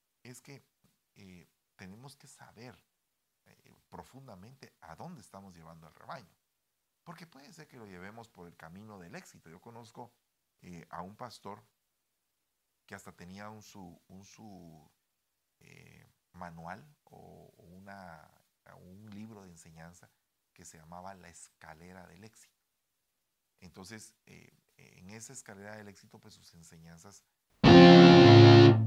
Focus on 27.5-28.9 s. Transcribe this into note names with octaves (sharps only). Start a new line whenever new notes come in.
C#3 F3 C4 F4
A2